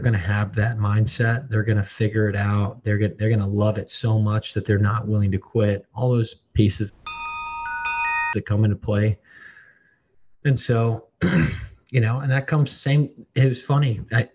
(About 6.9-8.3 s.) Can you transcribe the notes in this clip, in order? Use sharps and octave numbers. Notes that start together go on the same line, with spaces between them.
A#5 D#6 D#7
D#6
A#5
F#6
A#5 D#6 D#7
D#6 A#6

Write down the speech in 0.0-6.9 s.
going to have that mindset. They're going to figure it out. They're going they're going to love it so much that they're not willing to quit. All those pieces